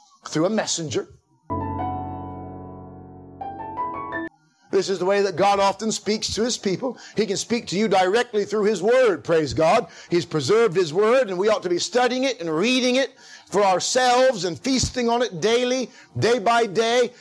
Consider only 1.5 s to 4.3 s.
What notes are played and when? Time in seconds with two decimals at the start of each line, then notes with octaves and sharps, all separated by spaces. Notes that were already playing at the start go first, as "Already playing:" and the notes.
Already playing: F#1 F#2 D3 F#3 A3 B5
1.61 A5
1.79 F#5
3.41 G5
3.59 A5
3.77 B5
3.94 C#6
4.12 E4 A6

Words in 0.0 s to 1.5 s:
Through a messenger.